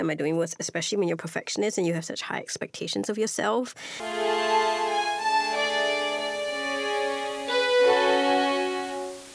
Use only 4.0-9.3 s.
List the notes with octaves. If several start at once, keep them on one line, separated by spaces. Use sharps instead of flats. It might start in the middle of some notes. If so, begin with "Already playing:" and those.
Already playing: A3 F4 G#4
A5
G#5
A3 D4 G#4 A5
D5
D5
C#4 G#4
B4
C#4 F#4 A4